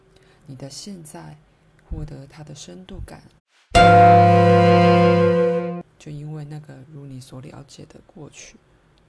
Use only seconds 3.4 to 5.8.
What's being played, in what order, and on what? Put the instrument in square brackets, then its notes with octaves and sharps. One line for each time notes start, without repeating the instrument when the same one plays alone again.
[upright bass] G#2 [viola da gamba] F3 [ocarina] B4 [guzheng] F5